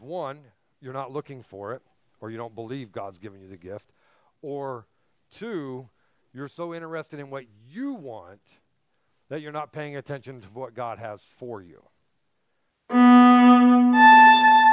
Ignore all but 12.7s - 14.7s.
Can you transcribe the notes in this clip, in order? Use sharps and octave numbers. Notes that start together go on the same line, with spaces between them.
B3
A5